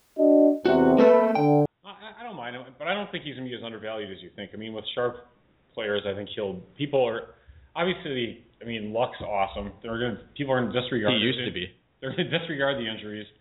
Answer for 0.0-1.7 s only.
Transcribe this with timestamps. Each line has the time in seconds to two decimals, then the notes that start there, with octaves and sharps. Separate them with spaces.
0.18 D4 F#4 D#5
0.66 E2 C3 F#4
0.98 A#3 A4 B4 E5
1.35 D3 G5